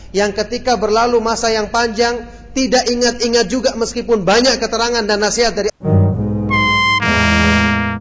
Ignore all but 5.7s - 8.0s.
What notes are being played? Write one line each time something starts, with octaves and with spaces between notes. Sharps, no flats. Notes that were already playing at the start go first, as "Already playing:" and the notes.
G2 D#3 F#3
B1 G#2
C6
E2 A2 G#3 A#3